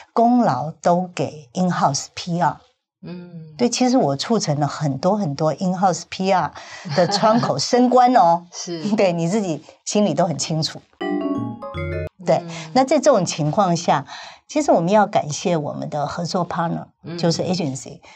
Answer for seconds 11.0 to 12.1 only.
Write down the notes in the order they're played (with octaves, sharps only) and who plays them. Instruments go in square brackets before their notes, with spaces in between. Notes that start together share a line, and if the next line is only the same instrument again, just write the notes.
[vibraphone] F#3 G3 D4 [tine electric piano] F4 G4 E5
[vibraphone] C#4 [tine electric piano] D4 F#4 E5
[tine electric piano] A#2 G#3 A#3 [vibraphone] G#5
[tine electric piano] C#5 C6 [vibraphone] D#6
[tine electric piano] F2 D#3 C7 [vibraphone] F4 C#5
[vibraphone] F#4 A4 D#5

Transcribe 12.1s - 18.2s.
对，那在这种情况下，其实我们要感谢我们的合作 partner，就是 agency，